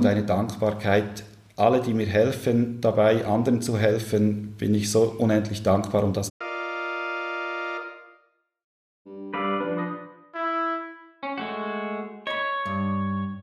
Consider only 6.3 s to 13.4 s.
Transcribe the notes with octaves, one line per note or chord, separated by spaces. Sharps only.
F4 A#4 D5 D#5 F5
G2
G2 G3 B4 D5 F5 E6
F3 D4 B4
B5 D#6 A#6
E4
C#4
G#3 A3 F#4
C#5 D#5 B5
G2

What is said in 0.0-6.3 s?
und eine Dankbarkeit. Alle, die mir helfen, dabei anderen zu helfen, bin ich so unendlich dankbar und das